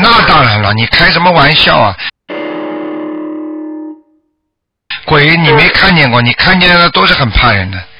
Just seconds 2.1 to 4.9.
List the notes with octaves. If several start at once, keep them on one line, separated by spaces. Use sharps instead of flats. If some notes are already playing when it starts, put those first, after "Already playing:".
D#4 F4 G#4 B4 C#5 D5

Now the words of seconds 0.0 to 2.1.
那当然了，你开什么玩笑啊？